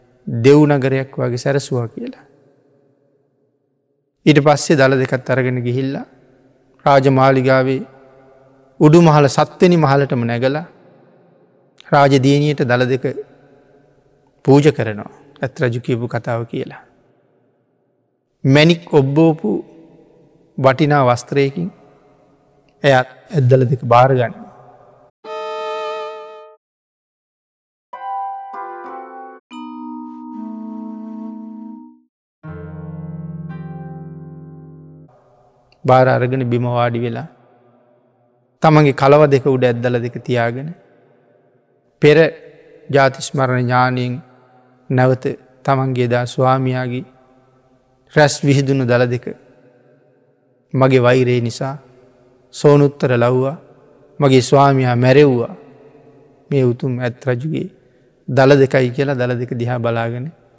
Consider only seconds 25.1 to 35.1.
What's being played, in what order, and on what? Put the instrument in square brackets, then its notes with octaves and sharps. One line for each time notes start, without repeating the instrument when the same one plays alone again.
[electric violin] A4 D#5
[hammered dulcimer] C5 F#5 G5 B5
F4 G4 B4
C4 F#4 A4
[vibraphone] B3 D#4 A#5
[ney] A3
[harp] F2 D#3
C4 G4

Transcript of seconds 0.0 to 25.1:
දෙව්නගරයක් වගේ සැරසුවා කියලා. ඊට පස්සේ දළ දෙකත් අරගෙන ගිහිල්ලා රාජමාලිගාවේ උඩු මහල සත්වනි මහලටම නැගල රාජදීනයට දළ දෙක පූජ කරනවා ඇත් රජු කියපු කතාව කියලා. මැනික් ඔබ්බෝපු වටිනා වස්ත්‍රයකින් ඇයත් ඇද්දල දෙක භාරගන්න.